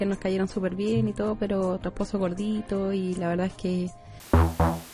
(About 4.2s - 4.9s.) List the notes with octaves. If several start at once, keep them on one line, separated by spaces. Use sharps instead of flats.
E2
E2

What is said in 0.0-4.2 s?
nos cayeron súper bien y todo, pero tu esposo gordito y la verdad es que...